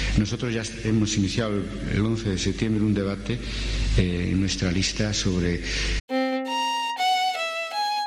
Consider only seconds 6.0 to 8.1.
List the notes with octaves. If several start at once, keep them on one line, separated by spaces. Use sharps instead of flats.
C4
A#5
F#5
E5
G#5